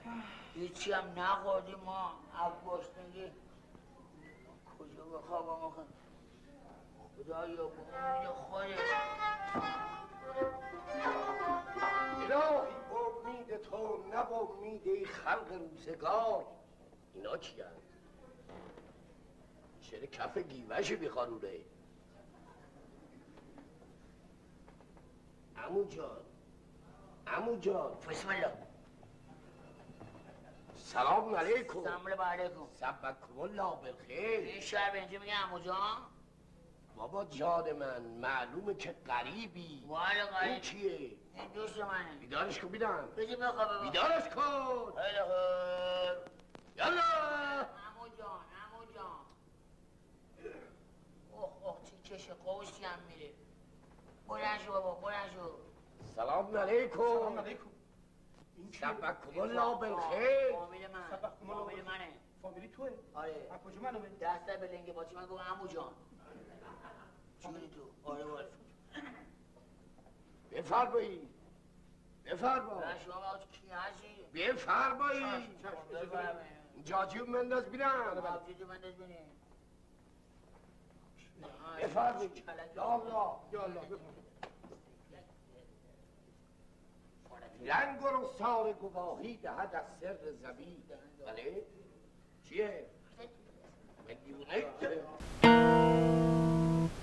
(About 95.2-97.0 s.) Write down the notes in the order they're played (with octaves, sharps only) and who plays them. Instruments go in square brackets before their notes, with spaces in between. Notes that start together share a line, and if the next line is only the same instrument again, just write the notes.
[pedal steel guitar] E3 A#5 F#6 [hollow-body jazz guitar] A#3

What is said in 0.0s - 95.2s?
هیچی هم نخوردیم ما. از گشنگی کجا بخوابم آخه خدایا بمید خودت الهی امید تو نه امید ای خلق روزگار. اینا چی هست؟ چرا کف گیوش میخارونه امو جان امو جان بسم الله سلام علیکم سلام علیکم سبکم الله بالخیر این شهر به اینجا میگه امو جان بابا جان من معلومه که غریبی والا این قریب کیه؟ این دوست منه بیدارش کن بیدم بگی بخوابه بیدارش کن خیلی خوب یالا امو جان امو جان اوه اوه تیکش قوسی هم شو بابا بلند شو سلام علیکم سلام علیکم؟ سبکم الله بالخیر فامیل من. فامیل منه فامیلی توه آره از کجا منو؟ دست به لنگ باچی من گفت عمو جان جونی تو آره بالا بفرمایید بفرما من شما با کی هستی بفرمایید. جاجیب منداز بیرم آبجوجو من دست بینی بفرمایید یا الله یا الله بفرمایید. رنگ و رخسار گواهی دهد از سر زمین. بله. چیه؟ من دیوونه